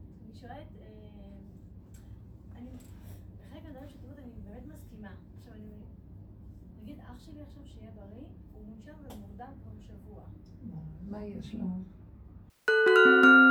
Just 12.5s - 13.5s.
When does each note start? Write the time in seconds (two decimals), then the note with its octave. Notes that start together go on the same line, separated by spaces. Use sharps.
12.68 A4 F#6
12.86 F#4 F#6
12.96 F6
13.05 C4
13.23 C4 F6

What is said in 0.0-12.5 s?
אני שואלת, אני, בחלק מהדברים שכתובות אני באמת מסכימה. עכשיו אני, נגיד אח שלי עכשיו שיהיה בריא, הוא מונשם ומורדם כבר שבוע. מה יש לו?